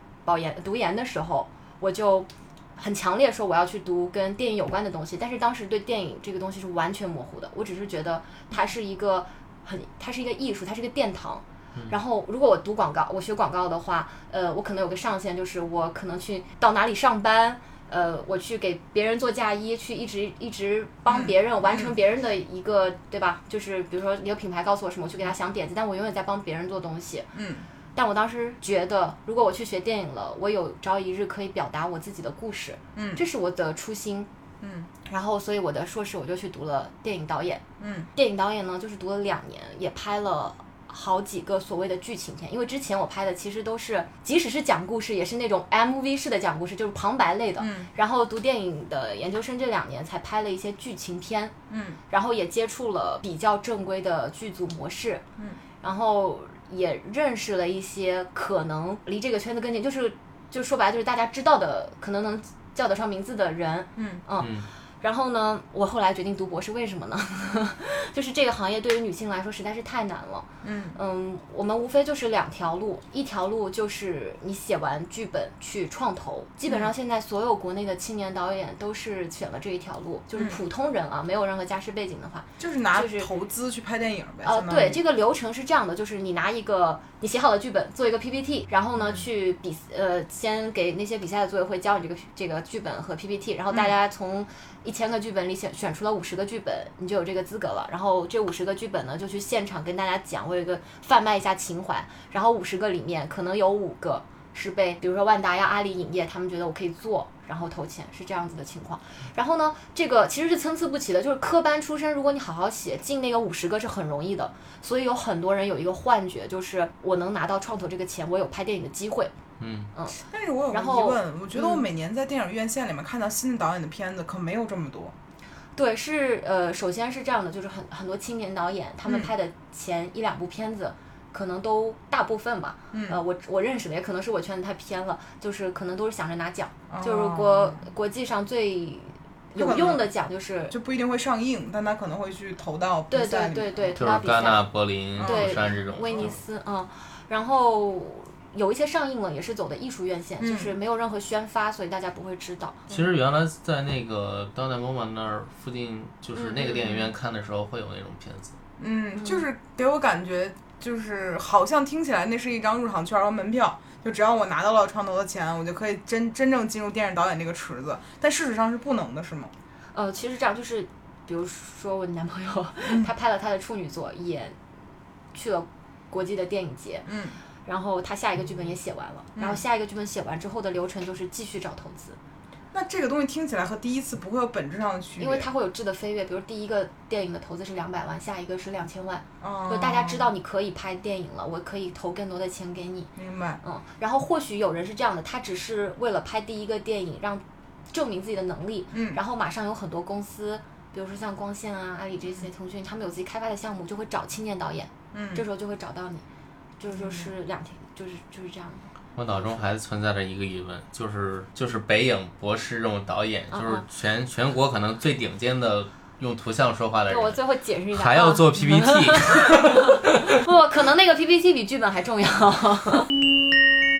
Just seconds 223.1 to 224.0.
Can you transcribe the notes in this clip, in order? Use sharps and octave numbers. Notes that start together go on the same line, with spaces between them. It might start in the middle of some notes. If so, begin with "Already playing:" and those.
Already playing: C#4 F#7
F7
A#6
C#7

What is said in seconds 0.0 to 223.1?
保研读研的时候，我就很强烈说我要去读跟电影有关的东西，但是当时对电影这个东西是完全模糊的，我只是觉得它是一个很，它是一个艺术，它是一个殿堂。然后，如果我读广告，我学广告的话，呃，我可能有个上限，就是我可能去到哪里上班，呃，我去给别人做嫁衣，去一直一直帮别人完成别人的一个，对吧？就是比如说一个品牌告诉我什么，我去给他想点子，但我永远在帮别人做东西。嗯。但我当时觉得，如果我去学电影了，我有朝一日可以表达我自己的故事，嗯这是我的初心。嗯然后，所以我的硕士我就去读了电影导演。嗯电影导演呢，就是读了两年，也拍了好几个所谓的剧情片。因为之前我拍的其实都是，即使是讲故事，也是那种 MV 式的讲故事，就是旁白类的。嗯然后读电影的研究生这两年才拍了一些剧情片，嗯然后也接触了比较正规的剧组模式，嗯，然后也认识了一些可能离这个圈子更近，就是就说白了就是大家知道的，可能能叫得上名字的人，嗯。嗯。嗯然后呢，我后来决定读博士，为什么呢？就是这个行业对于女性来说实在是太难了。嗯嗯，我们无非就是两条路，一条路就是你写完剧本去创投，基本上嗯现在所有国内的青年导演都是选了这一条路，就是嗯普通人啊，没有任何家世背景的话，就是拿就是投资去拍电影呗。呃，对，这个流程是这样的，就是你拿一个你写好的剧本，做一个 PPT，然后呢嗯去比呃先给那些比赛的组委会交你这个这个剧本和 PPT，然后嗯大家从 一千个剧本里选选出了五十个剧本，你就有这个资格了。然后这五十个剧本呢，就去现场跟大家讲，我有一个贩卖一下情怀，然后五十个里面可能有五个。是被比如说万达呀、阿里影业，他们觉得我可以做，然后投钱，是这样子的情况。然后呢，这个其实是参差不齐的，就是科班出身，如果你好好写，进那个五十个是很容易的。所以有很多人有一个幻觉，就是我能拿到创投这个钱，我有拍电影的机会。嗯，但是我有个然后疑问，我觉得我嗯每年在电影院线里面看到新的导演的片子可没有这么多。对，是呃，首先是这样的，就是很很多青年导演，他们嗯拍的前一两部片子，可能都大部分吧，嗯。呃，我我认识的，也可能是我圈子太偏了，就是可能都是想着拿奖，就是哦国国际上最有用的奖就是。就不一定会上映，但他可能会去投到比对赛里面。对对对，就是投到比赛。戛纳、柏林、对釜山这种。威尼斯，嗯，然后有一些上映了，也是走的艺术院线，嗯就是没有任何宣发，所以大家不会知道。其实原来在那个当代 MoMA 那儿附近，就是那个电嗯影院看的时候会有那种片子。嗯，就是给我感觉，就是好像听起来那是一张入场券和门票，就只要我拿到了创投的钱，我就可以真真正进入电影导演这个池子。但事实上是不能的，是吗？呃，其实这样就是，比如说我男朋友，他拍了他的处女作，也去了国际的电影节，嗯，然后他下一个剧本也写完了，然后下一个剧本写完之后的流程就是继续找投资，那这个东西听起来和第一次不会有本质上的区别，因为它会有质的飞跃，比如第一个电影的投资是两百万，下一个是两千万，哦。就大家知道你可以拍电影了，我可以投更多的钱给你。明白，嗯，然后或许有人是这样的，他只是为了拍第一个电影，让证明自己的能力，嗯。然后马上有很多公司，比如说像光线啊、阿里这些、腾讯，他们有自己开发的项目，就会找青年导演，嗯，这时候就会找到你，就是就是两天，就是就是这样的。我脑中还存在着一个疑问，就是就是北影博士这种导演，嗯就是全全国可能最顶尖的 用图像说话的对，我，最后解释一下，啊还要做 PPT，不，可能那个 PPT 比剧本还重要，